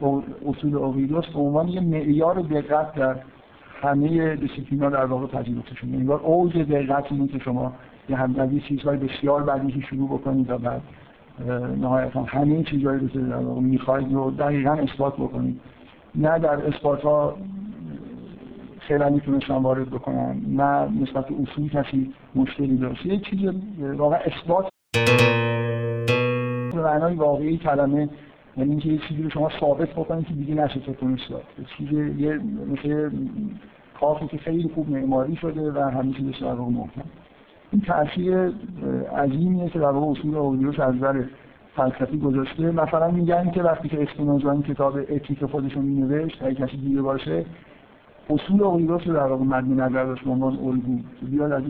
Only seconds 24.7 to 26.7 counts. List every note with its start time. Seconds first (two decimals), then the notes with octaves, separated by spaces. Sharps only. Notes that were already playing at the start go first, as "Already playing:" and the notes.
24.94 A#2
25.07 B2
25.18 A#2
26.08 B2